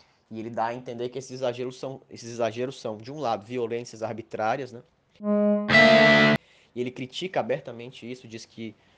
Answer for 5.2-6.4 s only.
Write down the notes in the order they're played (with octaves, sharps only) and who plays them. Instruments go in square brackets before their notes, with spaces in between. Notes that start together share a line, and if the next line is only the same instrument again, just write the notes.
[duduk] G#3
[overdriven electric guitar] D2 E5 [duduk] A#3